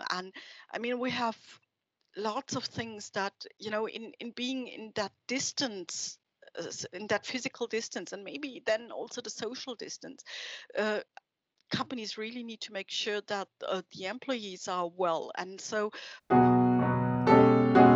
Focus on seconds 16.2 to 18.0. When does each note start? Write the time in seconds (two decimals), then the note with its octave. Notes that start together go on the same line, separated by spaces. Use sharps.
16.30 B2 F#3 B3 F#4 G#4
16.79 B2 F#3 B3
17.27 B2 G#3 C#4 G4 A4
17.75 B2 G#3 C#4 F#4 G#4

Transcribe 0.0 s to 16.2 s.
And I mean, we have lots of things that you know in in being in that distance uh, in that physical distance and maybe then also the social distance uh, companies really need to make sure that uh, the employees are well and so